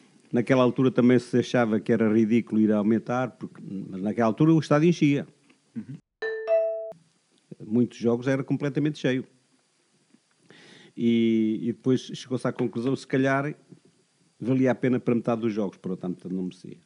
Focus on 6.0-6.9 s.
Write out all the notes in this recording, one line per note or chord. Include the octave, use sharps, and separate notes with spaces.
A4
E5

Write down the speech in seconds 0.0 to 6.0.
Naquela altura também se achava que era ridículo ir aumentar, porque mas naquela altura o estádio enchia.